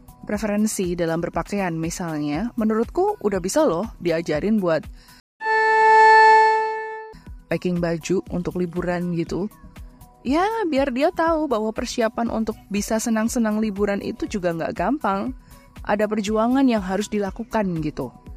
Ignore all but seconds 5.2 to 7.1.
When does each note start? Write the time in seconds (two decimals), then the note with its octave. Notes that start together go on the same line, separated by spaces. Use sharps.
5.42 A4 A5